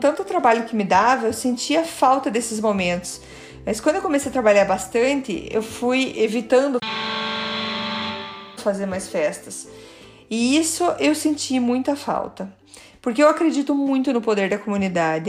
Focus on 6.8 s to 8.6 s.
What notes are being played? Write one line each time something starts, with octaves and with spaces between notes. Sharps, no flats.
G3 A3